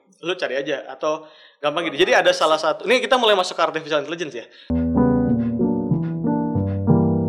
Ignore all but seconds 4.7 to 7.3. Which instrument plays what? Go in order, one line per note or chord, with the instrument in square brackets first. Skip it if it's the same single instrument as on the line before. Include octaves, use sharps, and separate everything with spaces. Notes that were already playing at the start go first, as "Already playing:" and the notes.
Already playing: [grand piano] E2
C#3 G3 B3
A#2
F#3 A#3 D4
E3
A#3 D4
G2
E3 G3 A#3